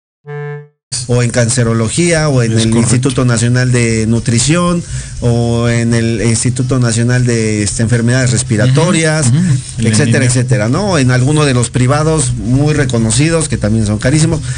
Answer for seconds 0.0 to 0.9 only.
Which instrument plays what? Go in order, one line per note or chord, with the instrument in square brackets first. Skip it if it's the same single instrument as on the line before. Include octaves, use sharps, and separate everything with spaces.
[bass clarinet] D3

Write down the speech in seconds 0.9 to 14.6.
o en Cancerología o en Es el correcto. Instituto Nacional de Nutrición o en el Instituto Nacional de este, Enfermedades Respiratorias, etcétera, etcétera, ¿no? En alguno de los privados muy reconocidos que también son carísimos.